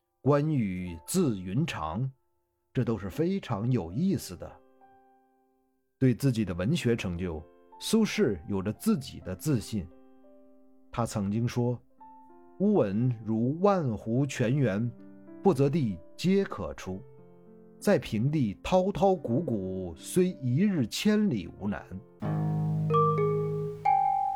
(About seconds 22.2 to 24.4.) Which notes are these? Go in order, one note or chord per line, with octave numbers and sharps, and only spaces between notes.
G#2 D#3
A#4 D6
G#4
G5 G#5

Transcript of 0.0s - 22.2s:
关羽字云长，这都是非常有意思的。对自己的文学成就，苏轼有着自己的自信。他曾经说：“乌文如万湖泉源，不择地皆可出。”在平地滔滔汩汩，虽一日千里无难；